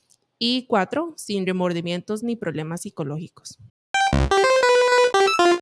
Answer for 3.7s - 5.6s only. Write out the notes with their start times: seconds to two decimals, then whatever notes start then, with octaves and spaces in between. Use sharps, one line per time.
3.94 G5
4.13 C#2
4.31 G4
4.44 C5
4.63 B4
4.92 B4
5.14 G4
5.27 E6
5.39 F4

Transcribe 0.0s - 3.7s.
Y cuatro, sin remordimientos ni problemas psicológicos.